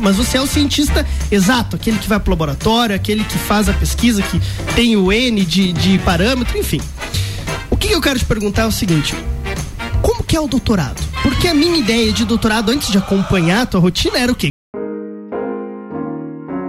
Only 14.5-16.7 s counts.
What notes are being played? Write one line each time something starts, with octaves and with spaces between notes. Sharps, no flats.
G#3 D#4 A#4
G#3 C4 F4 A#4
D#3 A#3 C#4 F4
F#3 C#4 F4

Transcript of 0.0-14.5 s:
Mas você é o cientista exato, aquele que vai pro laboratório, aquele que faz a pesquisa, que tem o N de, de parâmetro, enfim. O que eu quero te perguntar é o seguinte: como que é o doutorado? Porque a minha ideia de doutorado, antes de acompanhar a tua rotina, era o quê?